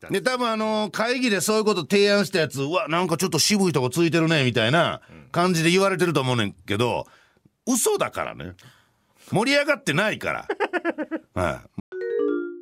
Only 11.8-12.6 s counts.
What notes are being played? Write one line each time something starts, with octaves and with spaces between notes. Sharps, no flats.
F#4
A#4
G#4
D4
F4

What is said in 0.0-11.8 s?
で、多分あの、会議でそういうこと提案したやつ、うわ、なんかちょっと渋いとこついてるね、みたいな感じで言われてると思うねんけど、嘘だからね。盛り上がってないから。はい。